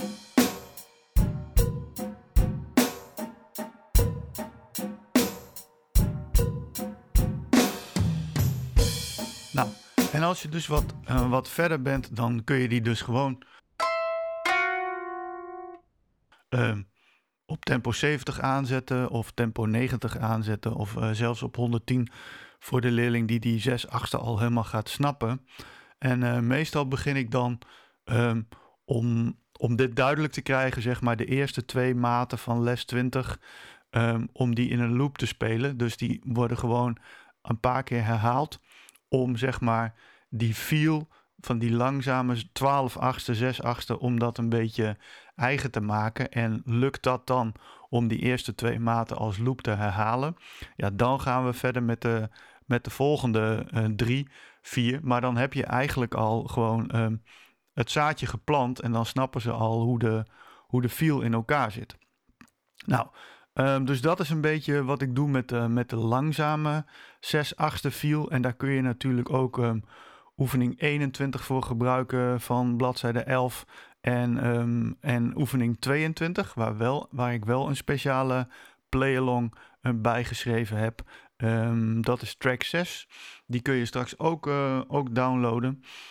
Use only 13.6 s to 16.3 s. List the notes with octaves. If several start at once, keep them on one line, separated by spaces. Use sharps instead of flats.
E5 C6
F4 F#4